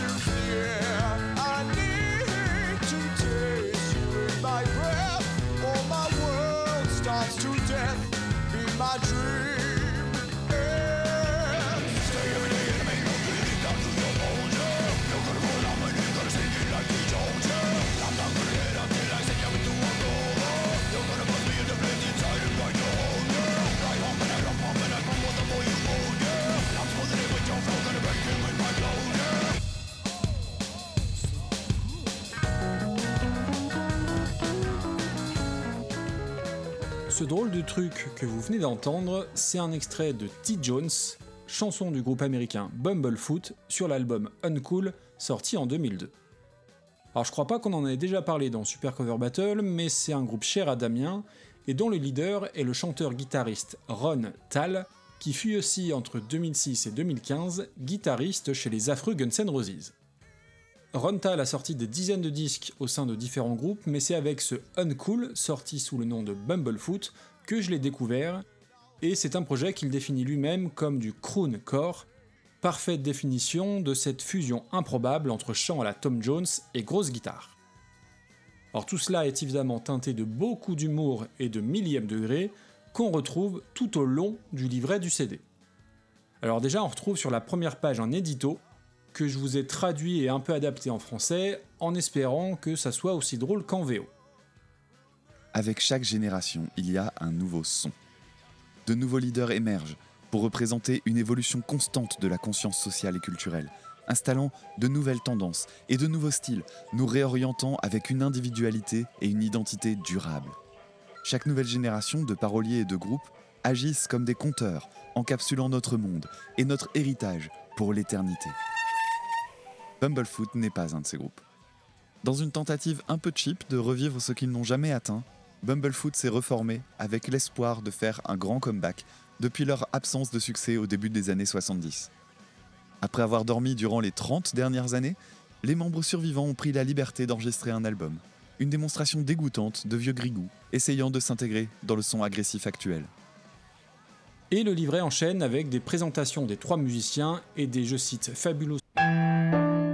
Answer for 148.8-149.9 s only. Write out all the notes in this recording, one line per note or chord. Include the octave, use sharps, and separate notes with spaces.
E3 G5 G#6 E7
D4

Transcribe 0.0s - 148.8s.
Truc que vous venez d'entendre, c'est un extrait de T. Jones, chanson du groupe américain Bumblefoot sur l'album Uncool sorti en 2002. Alors je crois pas qu'on en ait déjà parlé dans Super Cover Battle, mais c'est un groupe cher à Damien, et dont le leader est le chanteur-guitariste Ron Tal, qui fut aussi entre 2006 et 2015 guitariste chez les affreux Guns N' Roses. Ron Tal a sorti des dizaines de disques au sein de différents groupes, mais c'est avec ce Uncool, sorti sous le nom de Bumblefoot, que je l'ai découvert, et c'est un projet qu'il définit lui-même comme du crooncore, parfaite définition de cette fusion improbable entre chant à la Tom Jones et grosse guitare. Or tout cela est évidemment teinté de beaucoup d'humour et de millième degré qu'on retrouve tout au long du livret du CD. Alors déjà on retrouve sur la première page un édito que je vous ai traduit et un peu adapté en français en espérant que ça soit aussi drôle qu'en VO. Avec chaque génération, il y a un nouveau son. De nouveaux leaders émergent pour représenter une évolution constante de la conscience sociale et culturelle, installant de nouvelles tendances et de nouveaux styles, nous réorientant avec une individualité et une identité durable. Chaque nouvelle génération de paroliers et de groupes agissent comme des conteurs, encapsulant notre monde et notre héritage pour l'éternité. Bumblefoot n'est pas un de ces groupes. Dans une tentative un peu cheap de revivre ce qu'ils n'ont jamais atteint, Bumblefoot s'est reformé avec l'espoir de faire un grand comeback depuis leur absence de succès au début des années 70. Après avoir dormi durant les 30 dernières années, les membres survivants ont pris la liberté d'enregistrer un album. Une démonstration dégoûtante de vieux grigou essayant de s'intégrer dans le son agressif actuel. Et le livret enchaîne avec des présentations des trois musiciens et des, je cite, Fabulous